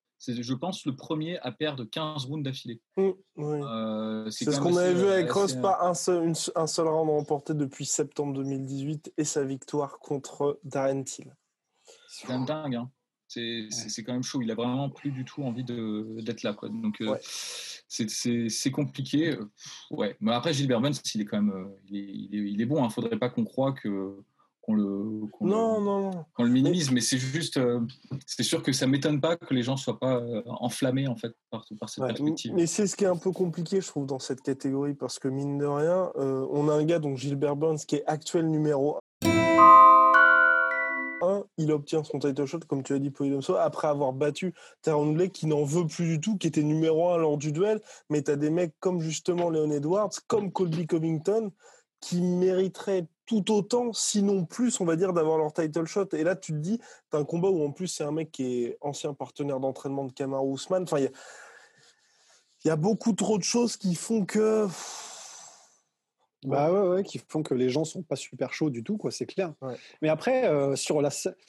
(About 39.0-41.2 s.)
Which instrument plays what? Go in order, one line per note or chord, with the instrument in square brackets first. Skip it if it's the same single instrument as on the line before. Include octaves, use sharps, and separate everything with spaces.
[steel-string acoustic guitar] C4 E4
[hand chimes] C6 D#6
C#6 F6 F#6
B6